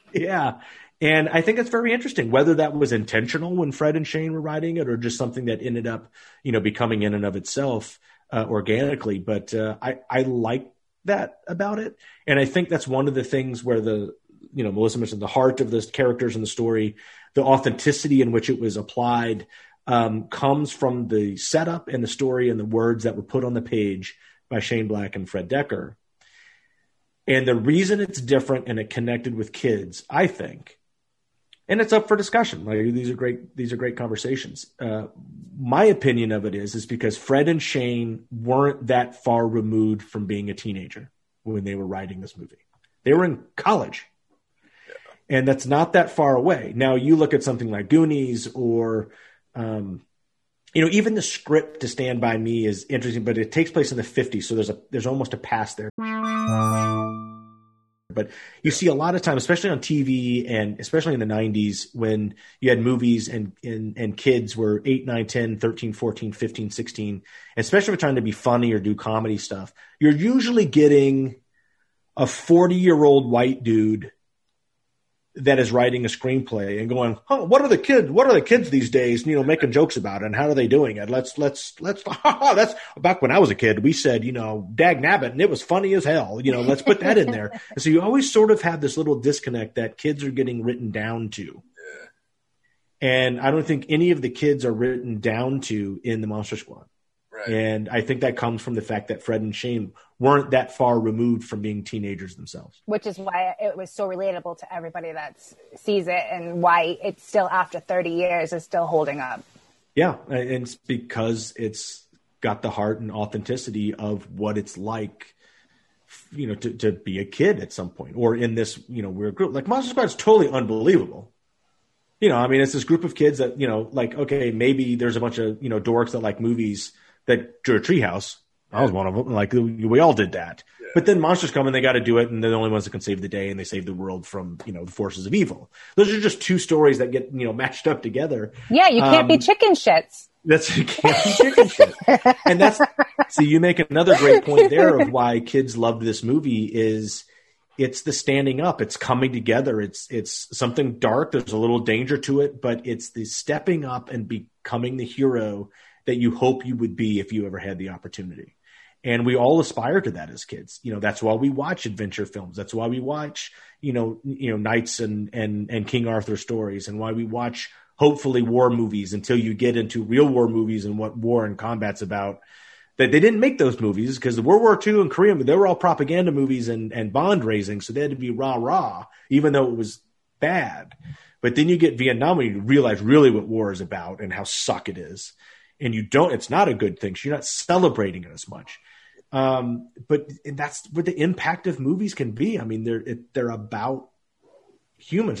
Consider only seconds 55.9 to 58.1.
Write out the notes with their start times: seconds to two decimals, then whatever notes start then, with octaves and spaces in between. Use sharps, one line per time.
55.98 A3
56.23 A3 D6
56.35 D#6
56.47 A2 D#6
56.59 D6
56.71 A3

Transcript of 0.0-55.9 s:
Yeah. And I think it's very interesting whether that was intentional when Fred and Shane were writing it or just something that ended up, you know, becoming in and of itself uh, organically. But uh, I, I like that about it. And I think that's one of the things where the, you know, Melissa mentioned the heart of the characters in the story, the authenticity in which it was applied um, comes from the setup and the story and the words that were put on the page by Shane Black and Fred Dekker. And the reason it's different and it connected with kids, I think, and it's up for discussion. Like these are great, these are great conversations. Uh, my opinion of it is, is because Fred and Shane weren't that far removed from being a teenager when they were writing this movie. They were in college, and that's not that far away. Now you look at something like Goonies or um, you know, even the script to Stand By Me is interesting, but it takes place in the 50s, so there's a there's almost a past there.